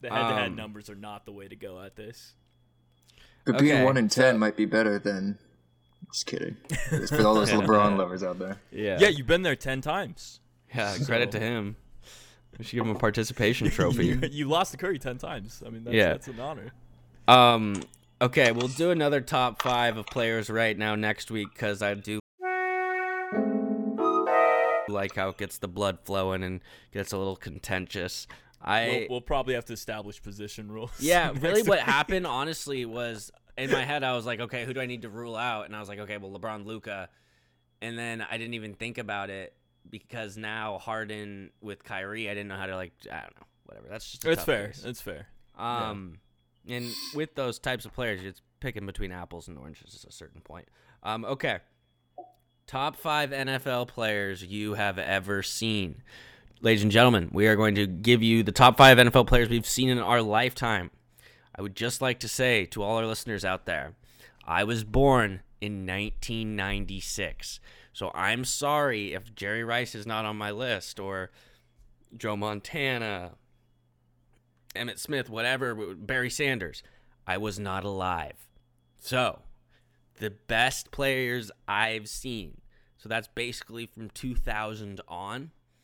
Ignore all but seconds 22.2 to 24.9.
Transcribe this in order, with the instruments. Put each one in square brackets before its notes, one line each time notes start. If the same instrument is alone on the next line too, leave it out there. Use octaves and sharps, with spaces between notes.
[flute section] F#4
[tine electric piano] G#3 A3 C4
[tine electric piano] E4 F#4 A4 [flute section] D#6
[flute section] A#4 D#5 E5 [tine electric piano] C5 F#5 A5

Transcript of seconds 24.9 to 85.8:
like how it gets the blood flowing and gets a little contentious. I We'll, we'll probably have to establish position rules. yeah, really what happened honestly was in my head I was like, okay, who do I need to rule out? And I was like, okay, well LeBron, Luka, and then I didn't even think about it because now Harden with Kyrie, I didn't know how to like I don't know, whatever. That's just tough fair. case. That's fair. Um, and with those types of players, it's picking between apples and oranges at a certain point. Um, okay. Top five NFL players you have ever seen. Ladies and gentlemen, we are going to give you the top five NFL players we've seen in our lifetime. I would just like to say to all our listeners out there, I was born in 1996. So I'm sorry if Jerry Rice is not on my list or Joe Montana, Emmitt Smith, whatever, Barry Sanders. I was not alive. So, the best players I've seen. So that's basically from 2000 on.